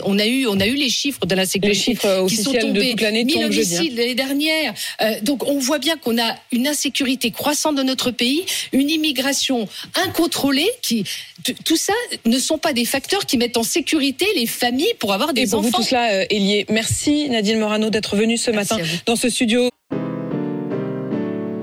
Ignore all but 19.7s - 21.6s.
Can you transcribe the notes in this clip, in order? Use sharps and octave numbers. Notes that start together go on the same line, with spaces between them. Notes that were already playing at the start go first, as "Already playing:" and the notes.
C3 E3 G#3 C4 D#4
D3 F#3 A#3 D4
C3 D#3 G3 C4
A2 F#3 A3 D4